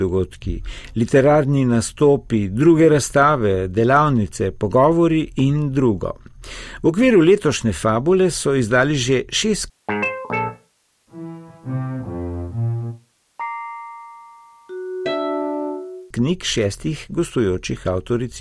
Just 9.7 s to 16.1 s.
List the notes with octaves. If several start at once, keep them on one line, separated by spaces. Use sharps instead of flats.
G#2
C5
A#1 A4
E3
C3
F2
A#2
A#5 D6 C7
F#4
D4 E5